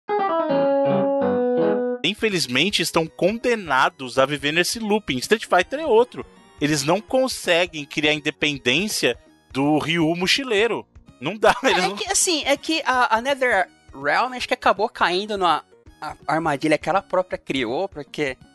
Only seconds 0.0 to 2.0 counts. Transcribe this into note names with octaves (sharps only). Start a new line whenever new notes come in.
G#4
G4
E4
D#4
E2 C#4
C#3 G3
G2 B3
E3 G#3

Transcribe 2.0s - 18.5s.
infelizmente, estão condenados a viver nesse looping. Street Fighter é outro. Eles não conseguem criar independência do Ryu mochileiro. Não dá. É, é não... que, assim, é que a, a Nether Realm acho que acabou caindo na armadilha que ela própria criou, porque